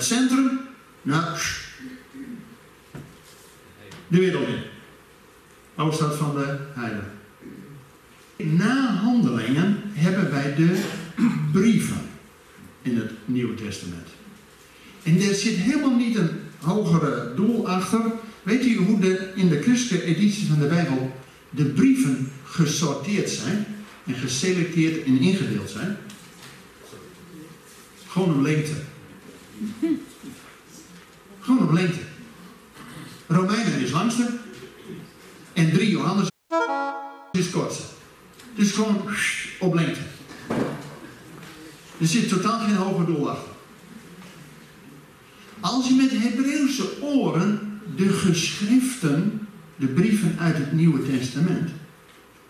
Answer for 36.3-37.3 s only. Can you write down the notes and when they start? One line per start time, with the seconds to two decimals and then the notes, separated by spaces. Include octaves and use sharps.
36.52 E4
36.60 A#4
36.68 C#4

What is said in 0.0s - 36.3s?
centrum naar de wereld in. Hoofdstad van de Heilige. Na handelingen hebben wij de brieven in het Nieuwe Testament. En er zit helemaal niet een hogere doel achter. Weet u hoe de, in de christelijke editie van de Bijbel de brieven gesorteerd zijn en geselecteerd en ingedeeld zijn? Gewoon op lengte. Gewoon op lengte. Romeinen is langste en 3 Johannes